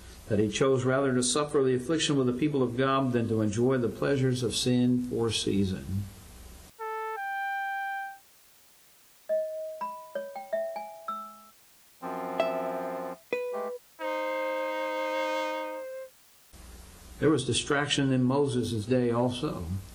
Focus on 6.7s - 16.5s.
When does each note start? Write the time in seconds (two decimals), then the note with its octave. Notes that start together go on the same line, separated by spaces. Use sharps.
6.81 A4
7.18 G5
9.29 D#5
9.81 B5
10.15 C#5
10.36 G5
10.53 E5
10.76 G#5
11.08 E6
12.02 F#2 F3 C4
12.40 E5
13.33 B4
13.53 G#3 A3 G4
14.01 D#4 C5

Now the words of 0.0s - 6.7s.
that he chose rather to suffer the affliction with the people of God than to enjoy the pleasures of sin for a season.